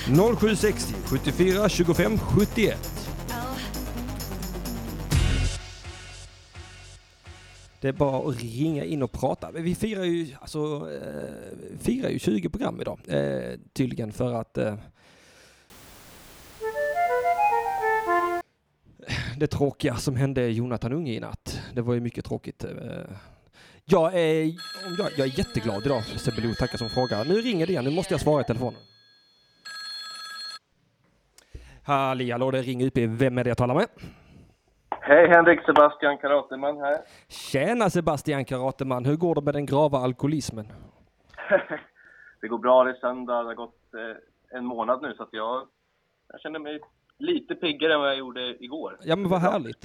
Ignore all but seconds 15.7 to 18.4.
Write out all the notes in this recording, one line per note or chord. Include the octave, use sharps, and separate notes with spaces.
A4
D5
F5
B4
F5
G#5
A#4
G5
A4
F4
F4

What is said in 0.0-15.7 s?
0760 74 25 71. Det är bara att ringa in och prata. Vi firar ju, alltså, eh, firar ju 20 program idag. Eh, tydligen för att eh,